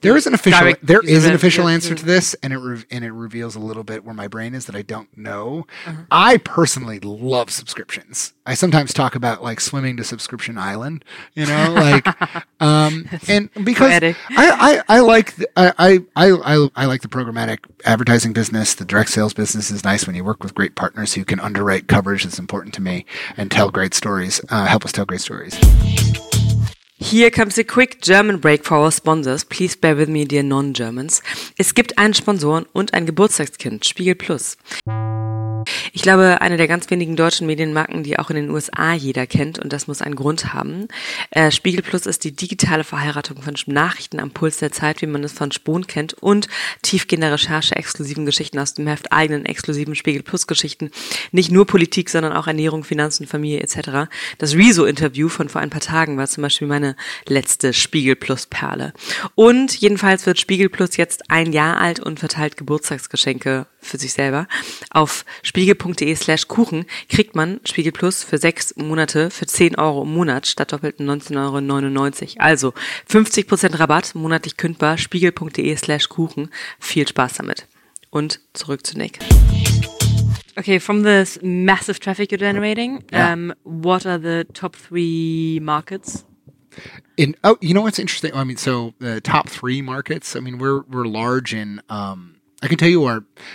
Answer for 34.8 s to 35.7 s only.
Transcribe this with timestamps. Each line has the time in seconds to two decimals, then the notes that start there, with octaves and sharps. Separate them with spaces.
34.87 A2